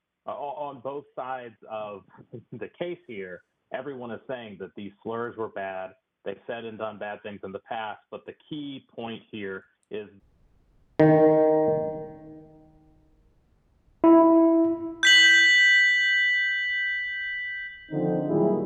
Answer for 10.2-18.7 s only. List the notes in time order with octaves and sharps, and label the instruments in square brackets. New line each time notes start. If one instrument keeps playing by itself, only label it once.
[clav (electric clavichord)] D#3
[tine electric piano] E4
[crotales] G6 B6 F#7
[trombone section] D3 D#3 F3 C4 D#4
A#2 D#3 F#3 G3 E4 G#4